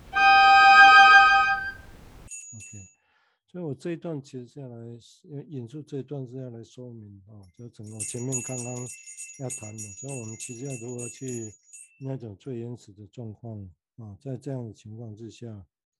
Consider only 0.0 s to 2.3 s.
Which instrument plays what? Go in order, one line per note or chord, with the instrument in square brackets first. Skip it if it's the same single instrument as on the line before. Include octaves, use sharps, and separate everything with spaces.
[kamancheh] G5 D#6 [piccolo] G6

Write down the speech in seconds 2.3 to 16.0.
OK，所以我这一段其实是要来引述这一段是要来说明啊，就整个前面刚刚要谈的，所以我们其实要如何去那种最原始的状况啊，在这样的情况之下，